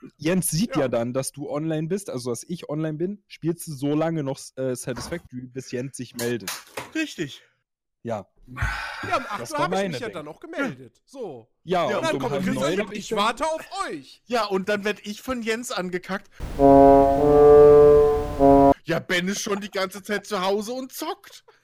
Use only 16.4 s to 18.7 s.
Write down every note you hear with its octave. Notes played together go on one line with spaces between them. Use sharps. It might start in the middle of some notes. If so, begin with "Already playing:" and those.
C#3
D3
C#3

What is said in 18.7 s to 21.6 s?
Ja, Ben ist schon die ganze Zeit zu Hause und zockt.